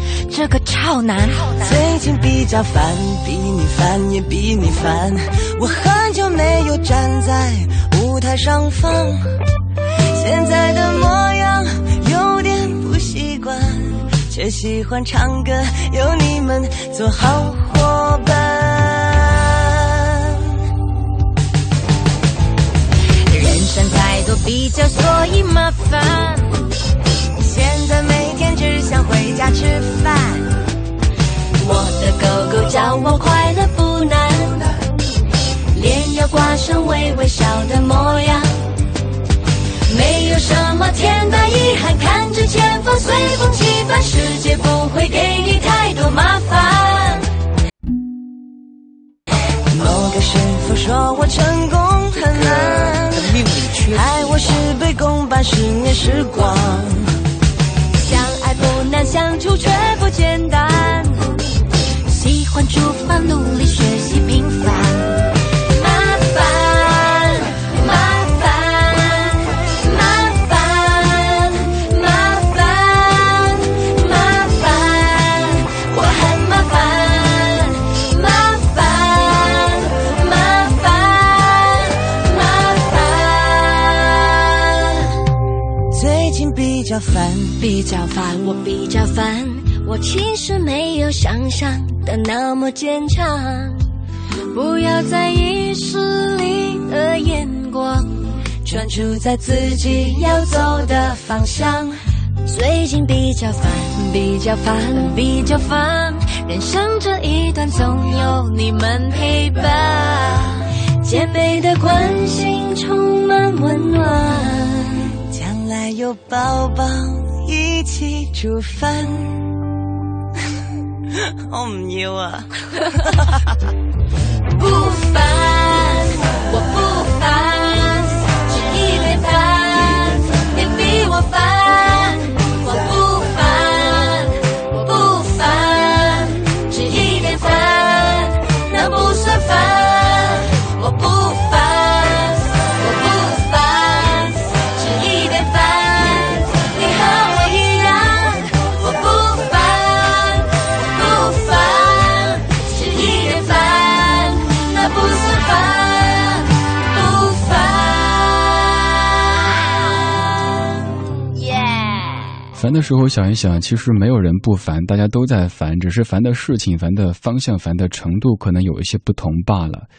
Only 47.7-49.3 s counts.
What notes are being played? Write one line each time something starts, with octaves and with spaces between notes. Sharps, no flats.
B3 D4